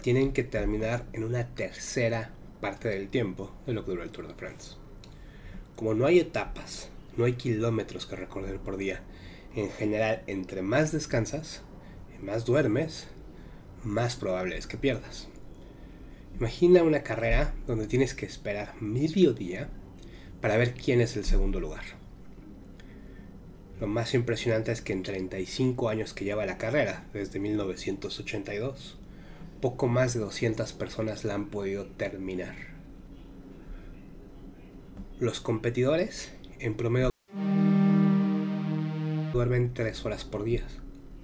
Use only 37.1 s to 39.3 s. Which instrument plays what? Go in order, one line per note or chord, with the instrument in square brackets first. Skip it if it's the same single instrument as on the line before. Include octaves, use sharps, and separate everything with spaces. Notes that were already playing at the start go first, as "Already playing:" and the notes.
[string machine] D#3 [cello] G3